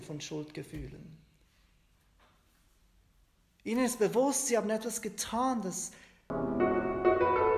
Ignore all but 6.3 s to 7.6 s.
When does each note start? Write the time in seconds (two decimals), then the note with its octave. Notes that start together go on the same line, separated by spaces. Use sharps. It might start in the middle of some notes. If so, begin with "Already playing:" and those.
Already playing: E2 C3 E3 G#3 C#4
6.60 F#4
7.05 F#4
7.21 B4
7.36 A4